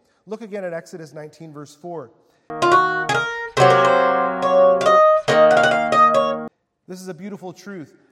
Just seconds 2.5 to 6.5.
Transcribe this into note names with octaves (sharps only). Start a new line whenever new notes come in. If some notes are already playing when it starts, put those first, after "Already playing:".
Already playing: D#3 A#3
F4
F#4
G#4
A#4
C3 F#3 A#3 C5
A#4
C5
C#5
F5
D#5
D#3 F#3 A#3 D#5
F#5
F5
F#5
F5
D#5
C#5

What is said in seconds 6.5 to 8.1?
This is a beautiful truth.